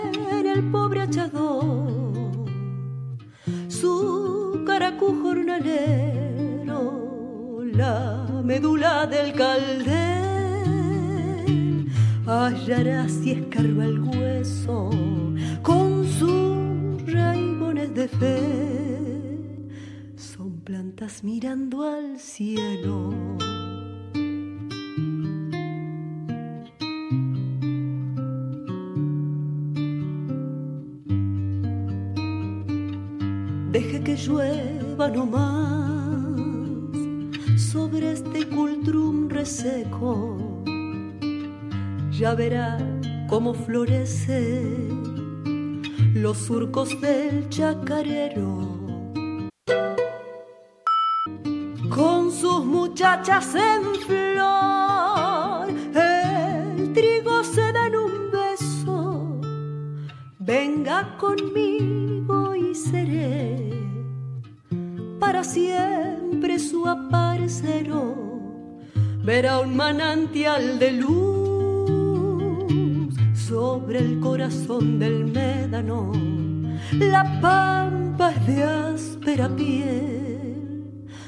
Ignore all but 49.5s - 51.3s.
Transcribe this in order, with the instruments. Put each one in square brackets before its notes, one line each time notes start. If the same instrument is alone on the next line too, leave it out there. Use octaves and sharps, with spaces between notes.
[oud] G3 B4 E5
B4
[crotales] E6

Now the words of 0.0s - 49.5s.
en el pobre achador su caracu jornalero, la médula del caldero hallará si escarba el hueso con sus raigones de fe. Son plantas mirando al cielo. Deje que llueva no más sobre este cultrum reseco, ya verá cómo florece los surcos del chacarero